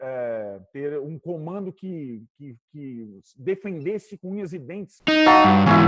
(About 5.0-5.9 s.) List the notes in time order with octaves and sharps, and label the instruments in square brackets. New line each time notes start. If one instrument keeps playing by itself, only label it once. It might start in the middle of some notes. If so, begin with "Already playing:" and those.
[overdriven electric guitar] D#4
[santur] F#3 F5 A5
[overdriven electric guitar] G2
[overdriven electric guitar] E2 G#2 [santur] C#4 E4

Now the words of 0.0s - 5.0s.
é, ter um comando que, que, que, defendesse com unhas e dentes